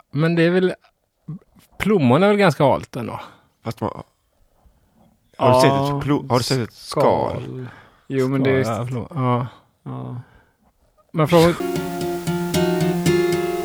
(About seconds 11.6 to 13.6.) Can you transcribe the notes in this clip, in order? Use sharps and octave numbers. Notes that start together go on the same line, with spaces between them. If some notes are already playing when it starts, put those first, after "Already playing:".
Already playing: F#3 C#4 F4
F3
F3
F3
F3 D#4 F#4
F3
F#3 F4 G#4
F#3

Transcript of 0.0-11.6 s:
Men det är väl... Plommon är väl ganska halt ändå? Fast man, har, du Ja, sett ett, plo- har du sett ett skal? Jo, men det är... Ja, plommon. ja. Ja. Men frågan...